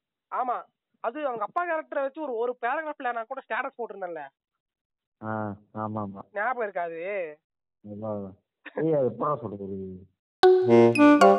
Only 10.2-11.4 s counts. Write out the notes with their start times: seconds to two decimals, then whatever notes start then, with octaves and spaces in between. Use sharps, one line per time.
10.43 F#4
10.64 A#2
10.95 D4 D#7
11.21 G3 C5 F5 C#6